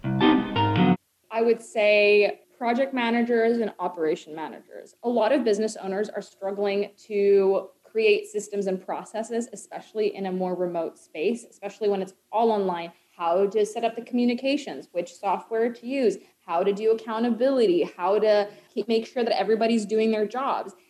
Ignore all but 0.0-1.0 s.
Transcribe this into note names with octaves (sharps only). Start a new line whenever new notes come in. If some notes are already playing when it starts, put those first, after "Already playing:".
C2
B3 C4 D#4 G4 A5
G#3
G#2 A#4 A#5
D3 F3 F#3 B3